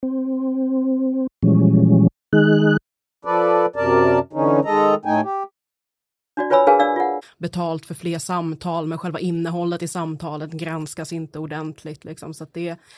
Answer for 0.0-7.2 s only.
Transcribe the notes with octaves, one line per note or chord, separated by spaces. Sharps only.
C4
A#2 E3 F3 G3 G#3 C#4
D#3 G#3 D#4 G#4 F#6
F3 A4 B4 D5
F#2 C3 A#4 D5 A5
D3 E3 C#4 D#4
D#3 G#3 A4 D#5 A#5
A2 A3 D#4 G5 G#5
G4
D4 F#4 D5
F4 B4 C#5 G#5 B5 E6
D4 G#4 A#4 B4 F5 G#5
D4 D5 F5 E6
F4 F#5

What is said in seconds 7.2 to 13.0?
betalt för fler samtal men själva innehållet i samtalet granskas inte ordentligt liksom så att det